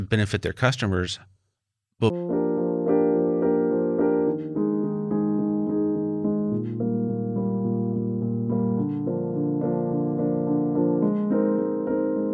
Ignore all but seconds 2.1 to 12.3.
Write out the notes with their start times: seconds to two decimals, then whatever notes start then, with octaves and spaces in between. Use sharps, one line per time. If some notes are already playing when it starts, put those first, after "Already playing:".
Already playing: F3
2.29 A#3 D4 G4 A#4
2.57 F3
2.86 A#3 D4 G4 A#4
3.13 F3
3.42 A#3 D4 G4 A#4
3.70 F3
3.98 A#3 D4 G4 A#4
4.27 D#3
4.55 G#3 D#4 G#4
4.84 D#3
5.11 G#3 D#4 G#4
5.39 D#3
5.67 G#3 D#4 G#4
5.95 D#3
6.24 G#3 D#4 G#4
6.51 A#2
6.80 G3 A#3
7.09 A#2
7.36 G3 A#3
7.65 A#2
7.93 G3 A#3
8.21 A#2
8.49 G3 A#3
8.77 D3
9.06 F3 A#3 D4
9.34 D3
9.61 F3 A#3 D4
9.91 D3
10.18 F3 A#3 D4
10.47 D3
10.75 F3 A#3 D4
11.02 G#3
11.30 C4 D#4 A#4
11.58 G#3
11.87 C4 D#4 A#4
12.16 G#3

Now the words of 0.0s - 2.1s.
benefit their customers, well,